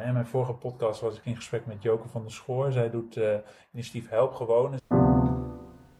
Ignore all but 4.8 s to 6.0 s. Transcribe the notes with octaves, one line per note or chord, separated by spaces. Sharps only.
D2 C3 F3 B3 D4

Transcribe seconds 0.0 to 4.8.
Hè? Mijn vorige podcast was ik in gesprek met Joke van der Schoor. Zij doet eh initiatief Help Gewoon.